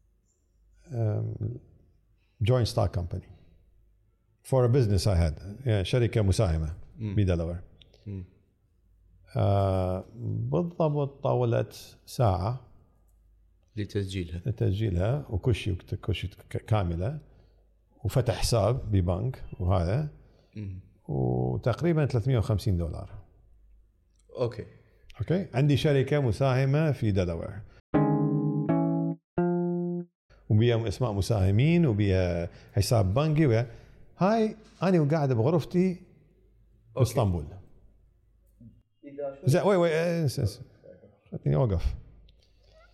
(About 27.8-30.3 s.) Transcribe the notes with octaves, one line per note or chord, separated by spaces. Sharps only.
D3 D#3 G#3 C#4
E3 C#4
F3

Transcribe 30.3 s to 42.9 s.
وبيها أسماء مساهمين وبيها حساب بنكي وبيها هاي أنا وقاعد بغرفتي باسطنبول زين we we إيه، خليني أوقف.